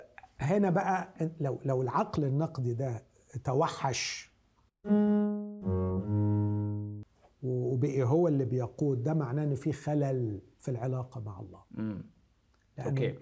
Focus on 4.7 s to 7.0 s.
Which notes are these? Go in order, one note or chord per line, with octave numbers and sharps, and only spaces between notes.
G#3
F#2
G#2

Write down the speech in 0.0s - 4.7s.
هنا بقى لو لو العقل النقدي ده توحش